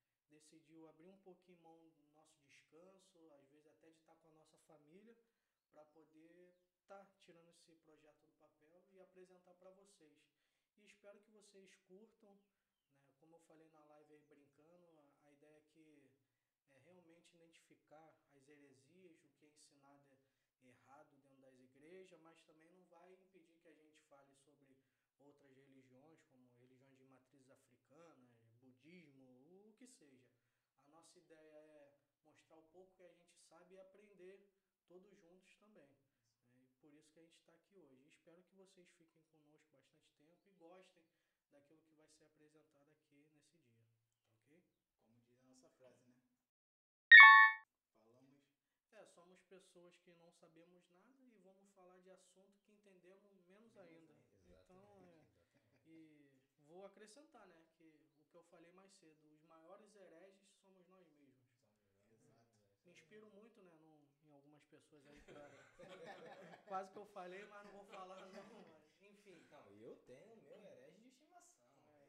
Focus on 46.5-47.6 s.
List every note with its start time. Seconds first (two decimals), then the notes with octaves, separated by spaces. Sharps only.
47.12 A#6
47.14 A6
47.17 C#7
47.20 C#6
47.23 A5